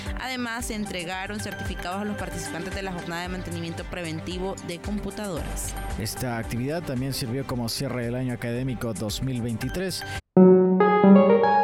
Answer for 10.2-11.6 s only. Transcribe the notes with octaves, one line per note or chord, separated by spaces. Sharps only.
F#3
G#4
G3
C#5
A#4
G#5